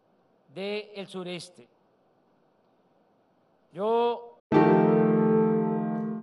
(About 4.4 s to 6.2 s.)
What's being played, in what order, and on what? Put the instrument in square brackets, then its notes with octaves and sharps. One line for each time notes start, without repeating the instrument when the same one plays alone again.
[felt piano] D#3 F3 [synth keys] A3 G4 A#4 [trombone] A4